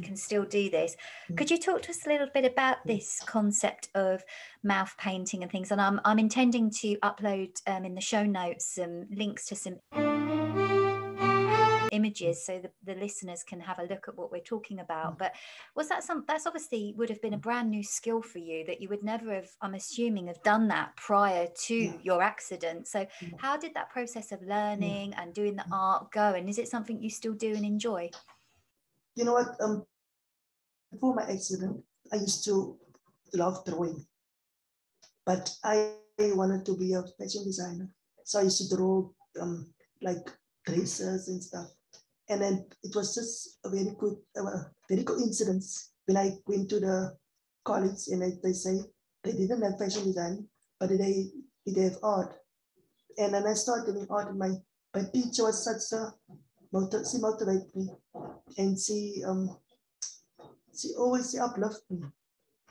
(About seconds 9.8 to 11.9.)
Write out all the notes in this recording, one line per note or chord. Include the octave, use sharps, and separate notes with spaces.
A2 D4
D#4
G4
A#2 G4
A4